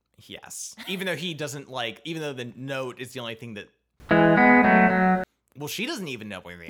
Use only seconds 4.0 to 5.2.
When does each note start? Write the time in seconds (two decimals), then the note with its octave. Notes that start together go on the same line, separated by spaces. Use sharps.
4.11 E3 G#3
4.37 G#3 B3
4.64 F#3 A3
4.90 F#3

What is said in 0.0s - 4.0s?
Yes. Even though he doesn't like, even though the note is the only thing that,